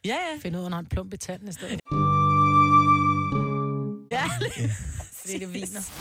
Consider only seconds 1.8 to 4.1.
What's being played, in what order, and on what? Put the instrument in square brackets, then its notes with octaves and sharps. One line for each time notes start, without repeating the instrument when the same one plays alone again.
[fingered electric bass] G2 D3 [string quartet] D6
[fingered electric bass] C#3 G#3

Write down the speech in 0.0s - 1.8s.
Ja, ja. Find ud af, når han plump i tanden i stedet.